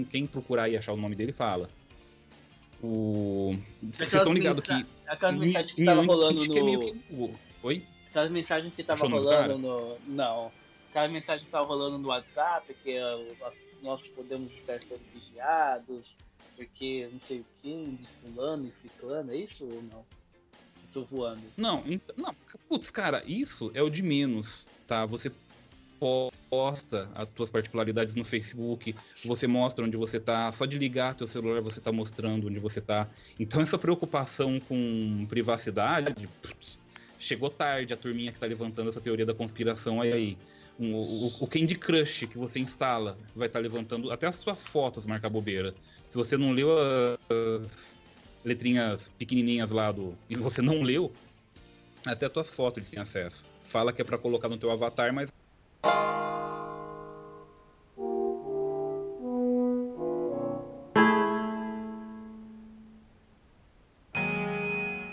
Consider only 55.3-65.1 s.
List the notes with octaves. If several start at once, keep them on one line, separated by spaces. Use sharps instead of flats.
D#3 G#3 F4 F5
A#3 F4 G4
D3 E4 G4
B3
E3 D4 F4 A4 B4
A#2 D3 C4 C#5
A3 E4 G#4
D#2 F#3 G#3 D#7